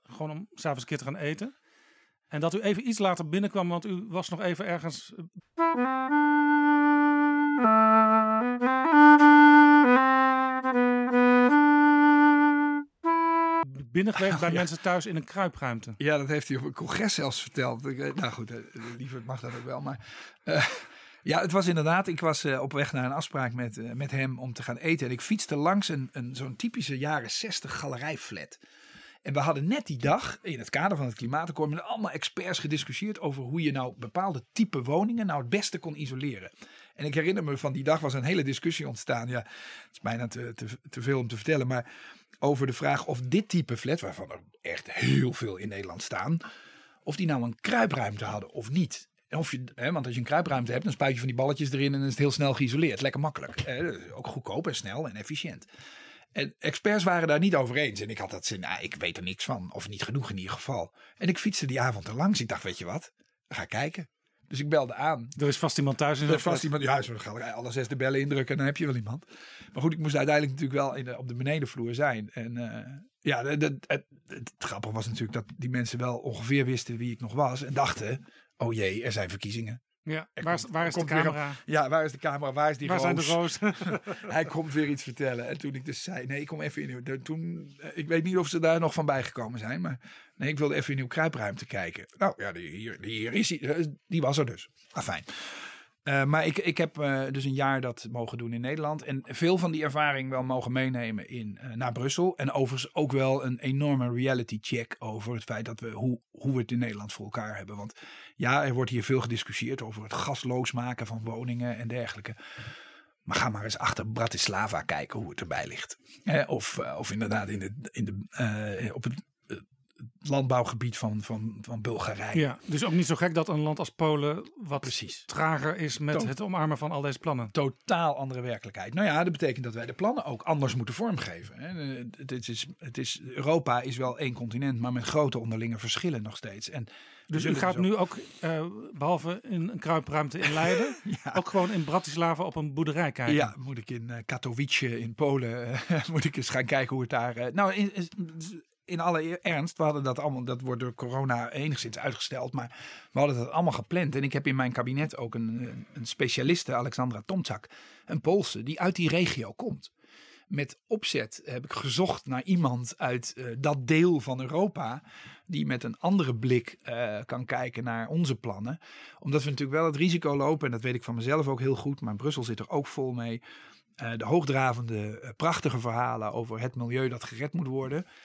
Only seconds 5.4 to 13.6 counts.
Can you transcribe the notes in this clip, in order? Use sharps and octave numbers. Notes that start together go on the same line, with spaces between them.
E4
B3
C4
D4
B3
A3
B3
B3
C4
E4
D4
D4
B3
C4
C4
B3
C4
B3
D4
E4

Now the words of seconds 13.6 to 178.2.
binnen geweest bij ja. mensen thuis in een kruipruimte. Ja, dat heeft hij op een congres zelfs verteld. Ik, nou goed, liever mag dat ook wel. Maar uh, ja, het was inderdaad, ik was uh, op weg naar een afspraak met, uh, met hem om te gaan eten. En ik fietste langs een, een, zo'n typische jaren 60 galerijflat. En we hadden net die dag in het kader van het klimaatakkoord met allemaal experts gediscussieerd over hoe je nou bepaalde type woningen nou het beste kon isoleren. En ik herinner me van die dag was een hele discussie ontstaan. Ja, het is bijna te, te, te veel om te vertellen, maar over de vraag of dit type flat, waarvan er echt heel veel in Nederland staan, of die nou een kruipruimte hadden of niet. Of je, hè, want als je een kruipruimte hebt, dan spuit je van die balletjes erin en dan is het heel snel geïsoleerd. Lekker makkelijk. Ook goedkoop en snel en efficiënt. En experts waren daar niet over eens. En ik had dat zin, nou, ik weet er niks van. Of niet genoeg in ieder geval. En ik fietste die avond er langs. Ik dacht, weet je wat? Ga kijken. Dus ik belde aan. Er is vast iemand thuis. Er is vast iemand. Ja, zo ga ik alle zes de bellen indrukken en dan heb je wel iemand. Maar goed, ik moest uiteindelijk natuurlijk wel in de, op de benedenvloer zijn. En uh, ja, het, het grappige was natuurlijk dat die mensen wel ongeveer wisten wie ik nog was. En dachten, oh jee, er zijn verkiezingen. Ja, waar is, waar is de camera? Ja, waar is de camera? Waar is die waar roos? zijn de roos? Hij komt weer iets vertellen. En toen ik dus zei, nee, ik kom even in uw... Toen, ik weet niet of ze daar nog van bijgekomen zijn. Maar nee, ik wilde even in uw kruipruimte kijken. Nou ja, die, hier, die, hier is hij. Die was er dus. Ah, fijn. Uh, maar ik, ik heb uh, dus een jaar dat mogen doen in Nederland. En veel van die ervaring wel mogen meenemen in, uh, naar Brussel. En overigens ook wel een enorme reality check over het feit dat we hoe, hoe we het in Nederland voor elkaar hebben. Want ja, er wordt hier veel gediscussieerd over het gasloos maken van woningen en dergelijke. Maar ga maar eens achter Bratislava kijken hoe het erbij ligt. Eh, of, eh, of inderdaad in de, in de, eh, op het eh, landbouwgebied van, van, van Bulgarije. Ja, dus ook niet zo gek dat een land als Polen wat Precies. trager is met het omarmen van al deze plannen. Totaal andere werkelijkheid. Nou ja, dat betekent dat wij de plannen ook anders moeten vormgeven. Het is, het is, Europa is wel één continent, maar met grote onderlinge verschillen nog steeds. En Dus u gaat ook- nu ook, eh, behalve in een kruipruimte in Leiden, ook gewoon in Bratislava op een boerderij kijken. Ja, moet ik in eh, Katowice in Polen, eh, moet ik eens gaan kijken hoe het daar... nou, in, in alle ernst, we hadden dat allemaal, dat wordt door corona enigszins uitgesteld, maar we hadden dat allemaal gepland. En ik heb in mijn kabinet ook een, een specialiste, Alexandra Tomczak, een Poolse, die uit die regio komt. Met opzet heb ik gezocht naar iemand uit eh, dat deel van Europa. die met een andere blik eh, kan kijken naar onze plannen. Omdat we natuurlijk wel het risico lopen, en dat weet ik van mezelf ook heel goed, maar Brussel zit er ook vol mee. eh, de hoogdravende, prachtige verhalen over het milieu dat gered moet worden.